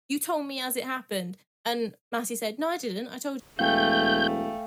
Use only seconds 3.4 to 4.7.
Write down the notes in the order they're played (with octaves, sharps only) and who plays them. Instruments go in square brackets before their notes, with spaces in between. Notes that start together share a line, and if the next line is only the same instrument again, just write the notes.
[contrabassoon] E1 [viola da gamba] A3 [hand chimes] F5 G5 G#5 [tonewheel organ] G6